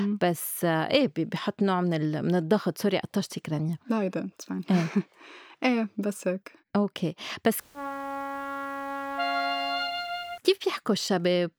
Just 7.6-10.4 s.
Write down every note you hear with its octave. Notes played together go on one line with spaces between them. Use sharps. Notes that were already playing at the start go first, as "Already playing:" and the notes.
C#4
F5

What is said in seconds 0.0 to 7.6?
بس إيه بحط نوع من من الضغط. sorry قطشتك رانيا لا إذا إيه. إيه بس هيك. okay. بس